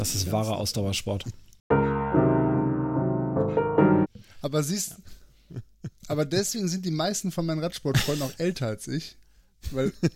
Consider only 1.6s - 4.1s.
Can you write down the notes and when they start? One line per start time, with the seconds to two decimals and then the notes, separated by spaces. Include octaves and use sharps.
1.70 C#2 A#4
2.12 C3 D#3 F#3
2.54 C#2
2.96 C3 D#3 F#3
3.36 G#1 A4
3.57 A#4
3.78 G2 D#3 F#3 A#4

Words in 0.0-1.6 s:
Das ist wahrer Ausdauersport.